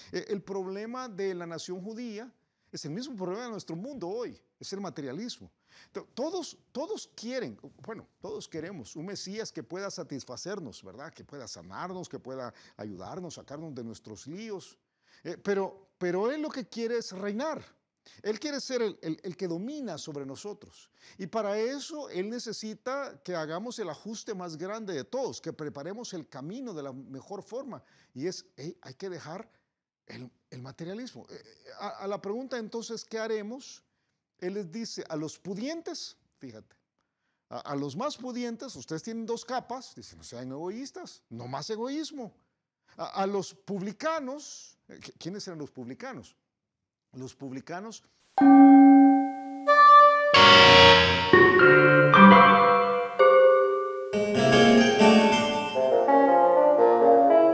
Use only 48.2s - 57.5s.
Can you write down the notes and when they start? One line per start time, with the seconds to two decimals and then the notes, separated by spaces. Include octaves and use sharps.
48.38 C#4 G5
49.68 D5
50.34 A#4 C#5
51.33 F#4
51.59 D3 C5 F6
52.14 G3 C5 D6
52.31 B4 F5 C#6 D6 E6
53.19 G4 G#4 C5
54.13 G#3
54.35 C3 A#3 E4
54.52 G#3 A#3 C4 F4 G#4 C#5
54.78 G#4 G5
54.99 G#3 A3 C#4 D4 F#4 D5
55.32 D4 C6
55.75 C3
55.91 A#2
56.08 C#4
56.28 F3
56.56 D4
56.78 A#2
57.01 C#3
57.30 E4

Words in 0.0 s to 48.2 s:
Eh, el problema de la nación judía es el mismo problema de nuestro mundo hoy, es el materialismo. Todos, todos quieren, bueno, todos queremos un Mesías que pueda satisfacernos, ¿verdad? Que pueda sanarnos, que pueda ayudarnos, sacarnos de nuestros líos. Eh, pero, pero Él lo que quiere es reinar. Él quiere ser el, el, que domina sobre nosotros. Y para eso Él necesita que hagamos el ajuste más grande de todos, que preparemos el camino de la mejor forma. Y es, hay que dejar el, materialismo. Eh, eh, a, a, la pregunta entonces, ¿qué haremos? Él les dice a los pudientes, fíjate, a, a los más pudientes, ustedes tienen dos capas, dicen, no sean egoístas, no más egoísmo. A, los publicanos, eh, ¿Quiénes eran los publicanos? Los publicanos